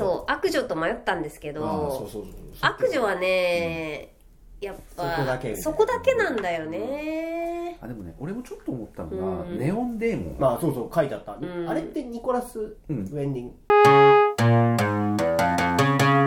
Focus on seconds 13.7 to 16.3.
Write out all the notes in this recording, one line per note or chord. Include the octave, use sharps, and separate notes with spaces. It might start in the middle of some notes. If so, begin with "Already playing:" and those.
Already playing: G#4
C#3
A#2
G#2
E2
F2
F2
C#3
C#3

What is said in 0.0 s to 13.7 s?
そう、悪女と迷ったんですけああ、そうど、そうそう。悪女はね、やっぱ、そこだけそこだけなんだよね。あ、でもね、俺もちょっと思ったのが、うんネオンデーモン。まあ、そうそう、書いてあった。んあれってニコラス・ウうんェンディング。